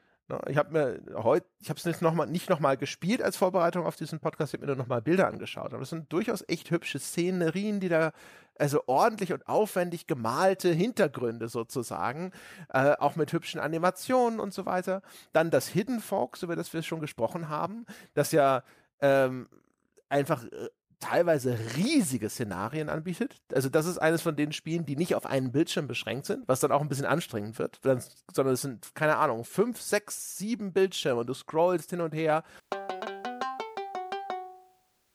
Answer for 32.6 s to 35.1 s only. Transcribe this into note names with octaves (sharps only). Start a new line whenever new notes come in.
G3
F#3
A3
G3
B3
C4
A4
G4
F#4
G4
F#4